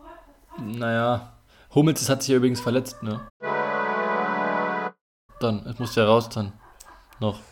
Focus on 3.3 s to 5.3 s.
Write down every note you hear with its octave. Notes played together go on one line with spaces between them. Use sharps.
D3 F#3 G#3 A3 B4